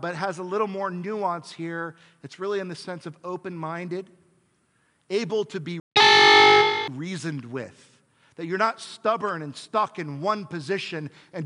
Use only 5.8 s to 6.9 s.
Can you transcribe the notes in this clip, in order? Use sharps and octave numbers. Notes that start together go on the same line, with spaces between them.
G#4 A5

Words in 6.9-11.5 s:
reasoned with. That you're not stubborn and stuck in one position, and